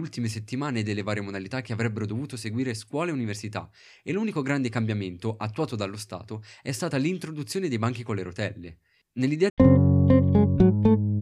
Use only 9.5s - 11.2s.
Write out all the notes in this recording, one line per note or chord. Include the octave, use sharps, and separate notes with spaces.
F#2 C#3 C4
C4
G#3
G#2 F#3
A3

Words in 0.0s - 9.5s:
ultime settimane delle varie modalità che avrebbero dovuto seguire scuole e università e l'unico grande cambiamento attuato dallo Stato è stata l'introduzione dei banchi con le rotelle. Nell'idea